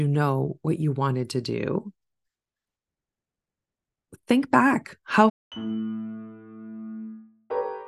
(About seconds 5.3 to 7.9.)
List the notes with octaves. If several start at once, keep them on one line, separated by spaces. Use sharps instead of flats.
A2 F#7
G4 A4 B4 C#5 A#5